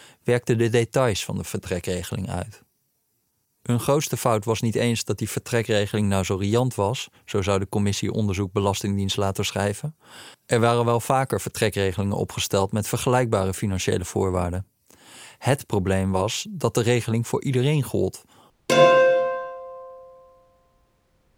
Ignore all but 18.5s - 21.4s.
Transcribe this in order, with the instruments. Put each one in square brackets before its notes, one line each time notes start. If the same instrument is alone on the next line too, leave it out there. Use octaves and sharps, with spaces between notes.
[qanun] C5 F5